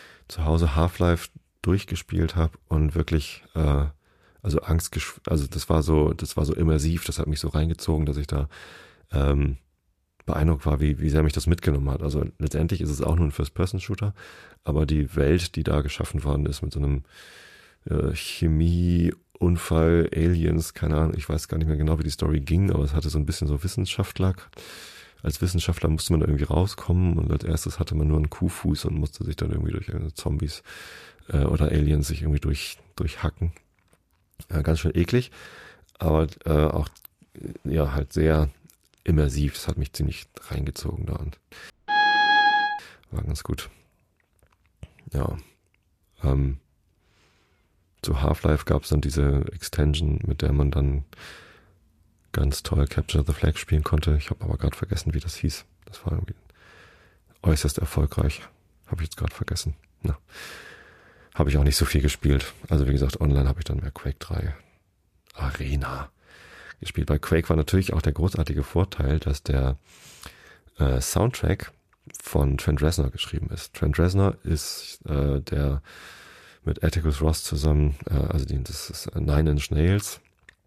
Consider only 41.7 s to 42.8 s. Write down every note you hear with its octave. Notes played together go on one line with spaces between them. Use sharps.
G#5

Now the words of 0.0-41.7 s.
zu Hause Half-Life durchgespielt habe und wirklich äh, also Angst also das war so das war so immersiv das hat mich so reingezogen dass ich da ähm, beeindruckt war wie wie sehr mich das mitgenommen hat also letztendlich ist es auch nur ein First Person Shooter aber die Welt die da geschaffen worden ist mit so einem äh, Chemie Unfall Aliens keine Ahnung ich weiß gar nicht mehr genau wie die Story ging aber es hatte so ein bisschen so Wissenschaftler als Wissenschaftler musste man irgendwie rauskommen und als erstes hatte man nur einen Kuhfuß und musste sich dann irgendwie durch Zombies äh, oder Aliens sich irgendwie durch durchhacken. Ja, ganz schön eklig, aber äh, auch ja halt sehr immersiv. Das hat mich ziemlich reingezogen da und